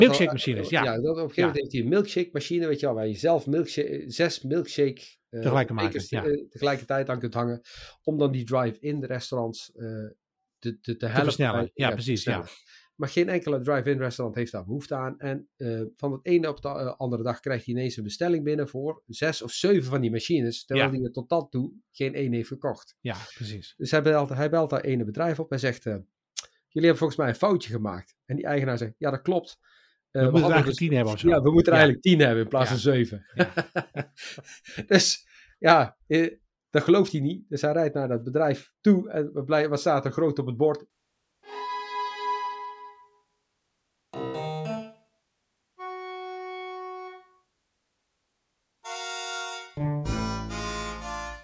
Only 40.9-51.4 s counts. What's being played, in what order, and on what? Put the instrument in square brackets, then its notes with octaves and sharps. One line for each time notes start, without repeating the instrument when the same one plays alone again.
[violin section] G#4 B5
[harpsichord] C2
D#3
A3
[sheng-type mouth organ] F#4 C#6
[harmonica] F#4 A#4 F5
[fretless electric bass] D3
[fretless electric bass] A1 A2 [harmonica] G3 B4
[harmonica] F3 G#3 F5
D4 F4